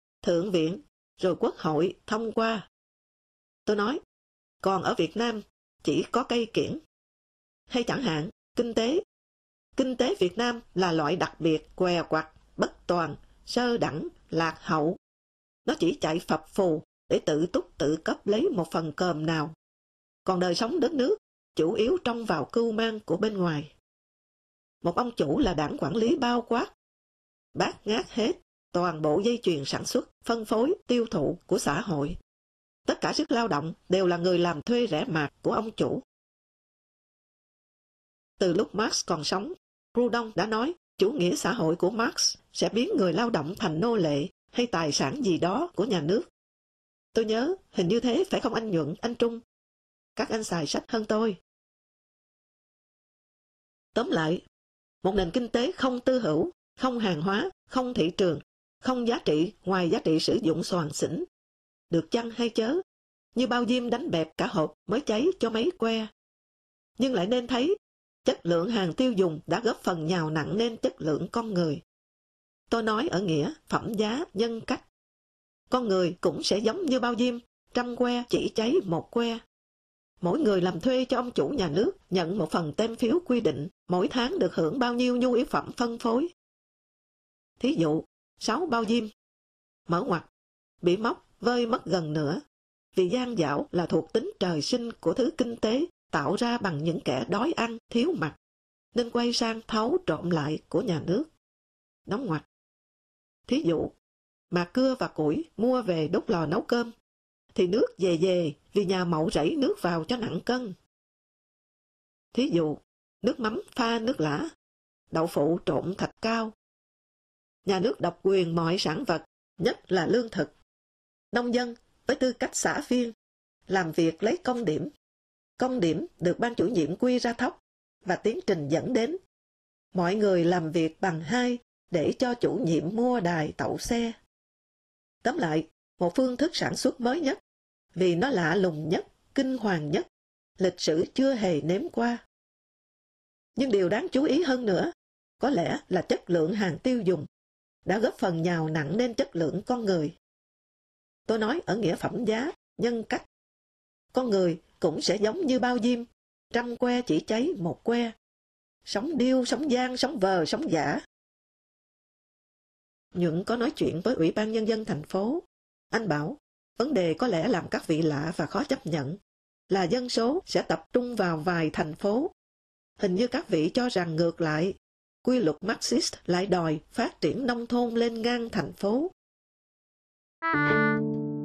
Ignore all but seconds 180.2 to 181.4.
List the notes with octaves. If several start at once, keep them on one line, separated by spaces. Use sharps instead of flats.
E4
D3 D4
A3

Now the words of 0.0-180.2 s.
Thượng viện, rồi Quốc hội thông qua. Tôi nói, còn ở Việt Nam chỉ có cây kiển. Hay chẳng hạn, kinh tế. Kinh tế Việt Nam là loại đặc biệt, què quặt, bất toàn, sơ đẳng, lạc hậu. Nó chỉ chạy phập phù để tự túc tự cấp lấy một phần cơm nào. Còn đời sống đất nước chủ yếu trông vào cưu mang của bên ngoài. Một ông chủ là đảng quản lý bao quát, bác ngát hết toàn bộ dây chuyền sản xuất, phân phối, tiêu thụ của xã hội. Tất cả sức lao động đều là người làm thuê rẻ mạt của ông chủ. Từ lúc Marx còn sống, Proudhon đã nói chủ nghĩa xã hội của Marx sẽ biến người lao động thành nô lệ hay tài sản gì đó của nhà nước. Tôi nhớ, hình như thế phải không anh Nhuận, anh Trung? Các anh xài sách hơn tôi. Tóm lại, một nền kinh tế không tư hữu, không hàng hóa, không thị trường, không giá trị ngoài giá trị sử dụng soàn xỉn. Được chăng hay chớ, như bao diêm đánh bẹp cả hộp mới cháy cho mấy que. Nhưng lại nên thấy, chất lượng hàng tiêu dùng đã góp phần nhào nặng nên chất lượng con người. Tôi nói ở nghĩa phẩm giá nhân cách. con người cũng sẽ giống như bao diêm, trăm que chỉ cháy một que. Mỗi người làm thuê cho ông chủ nhà nước nhận một phần tem phiếu quy định mỗi tháng được hưởng bao nhiêu nhu yếu phẩm phân phối. Thí dụ, 6 bao diêm, mở ngoặt, bị móc, vơi mất gần nữa, vì gian dảo là thuộc tính trời sinh của thứ kinh tế tạo ra bằng những kẻ đói ăn, thiếu mặt, nên quay sang thấu trộm lại của nhà nước. Đóng ngoặt. Thí dụ, mà cưa và củi mua về đốt lò nấu cơm, thì nước về về vì nhà mậu rảy nước vào cho nặng cân. Thí dụ, nước mắm pha nước lã, đậu phụ trộn thạch cao. Nhà nước độc quyền mọi sản vật, nhất là lương thực. Nông dân với tư cách xã viên, làm việc lấy công điểm. Công điểm được ban chủ nhiệm quy ra thóc và tiến trình dẫn đến. Mọi người làm việc bằng hai để cho chủ nhiệm mua đài tậu xe. Tóm lại, một phương thức sản xuất mới nhất, vì nó lạ lùng nhất, kinh hoàng nhất, lịch sử chưa hề nếm qua. Nhưng điều đáng chú ý hơn nữa, có lẽ là chất lượng hàng tiêu dùng, đã góp phần nhào nặng lên chất lượng con người. Tôi nói ở nghĩa phẩm giá, nhân cách. Con người cũng sẽ giống như bao diêm, trăm que chỉ cháy một que. Sống điêu, sống gian, sống vờ, sống giả. Nhuận có nói chuyện với Ủy ban Nhân dân thành phố. Anh bảo, vấn đề có lẽ làm các vị lạ và khó chấp nhận là dân số sẽ tập trung vào vài thành phố. Hình như các vị cho rằng ngược lại, quy luật Marxist lại đòi phát triển nông thôn lên ngang thành phố.